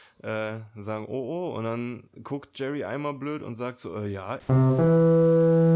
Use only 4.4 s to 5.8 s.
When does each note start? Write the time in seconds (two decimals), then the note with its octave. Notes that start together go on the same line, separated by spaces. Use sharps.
4.49 C3
4.78 E3